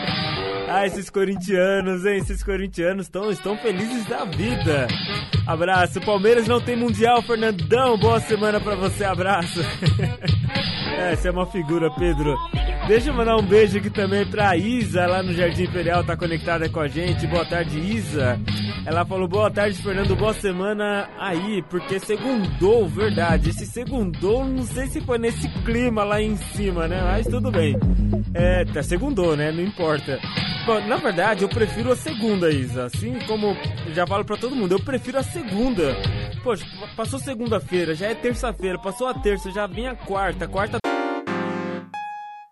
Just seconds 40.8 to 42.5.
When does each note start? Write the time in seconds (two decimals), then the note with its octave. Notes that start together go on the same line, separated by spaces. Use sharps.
40.84 C#4 D4 F4 G4 A#4
41.27 G#2 F3 G3 C4
41.94 G#5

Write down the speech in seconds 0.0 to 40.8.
Ah, esses corintianos, hein? Esses corintianos tão, estão felizes da vida. Abraço. Palmeiras não tem mundial, Fernandão. Boa semana pra você. Abraço. é, você é uma figura, Pedro. Deixa eu mandar um beijo aqui também pra Isa, lá no Jardim Imperial, tá conectada com a gente. Boa tarde, Isa. Ela falou, boa tarde, Fernando, boa semana aí, porque segundou, verdade. Esse segundou, não sei se foi nesse clima lá em cima, né? Mas tudo bem. É, tá segundou, né? Não importa. Bom, na verdade, eu prefiro a segunda, Isa. Assim como já falo pra todo mundo, eu prefiro a segunda. Poxa, passou segunda-feira, já é terça-feira, passou a terça, já vem a quarta, quarta